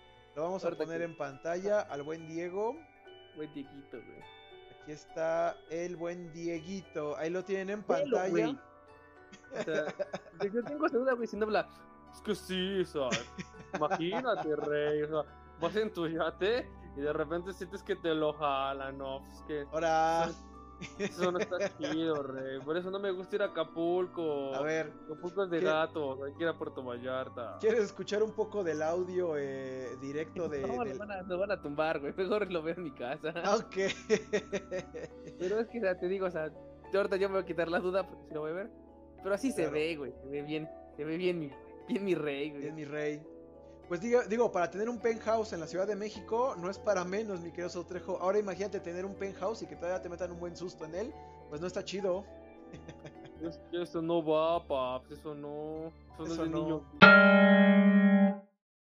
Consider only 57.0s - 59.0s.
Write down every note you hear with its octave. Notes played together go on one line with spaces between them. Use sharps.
G3 G#3 F6